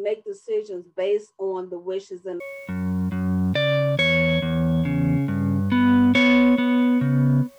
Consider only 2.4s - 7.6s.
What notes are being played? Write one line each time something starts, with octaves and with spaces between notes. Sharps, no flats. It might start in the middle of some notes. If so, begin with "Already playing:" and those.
Already playing: C#5
F#2
F#2
C#3 D5
E2 C#5
E2
C#3
G2
B3
B3 C#5
B3
C#3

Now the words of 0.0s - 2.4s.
make decisions based on the wishes in